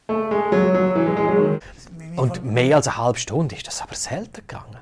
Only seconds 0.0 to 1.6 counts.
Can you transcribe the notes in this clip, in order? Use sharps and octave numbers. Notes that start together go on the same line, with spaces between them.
A3
G#3
F#3
F#3
E3
G#3
G#3
F#3
D#3